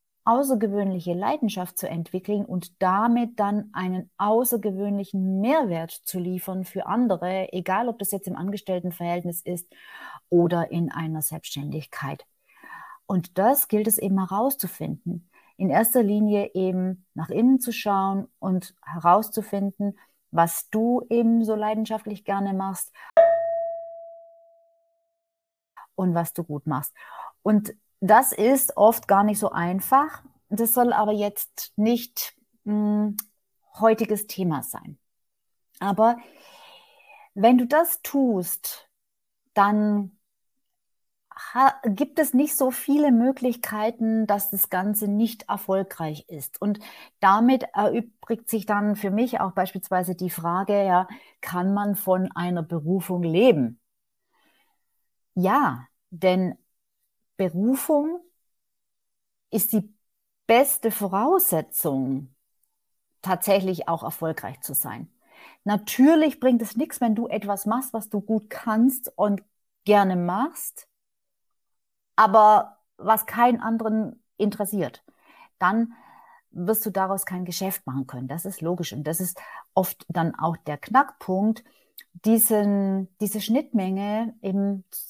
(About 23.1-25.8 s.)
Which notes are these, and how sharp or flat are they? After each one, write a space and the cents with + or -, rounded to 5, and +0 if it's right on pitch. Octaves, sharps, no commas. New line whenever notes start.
E5 +25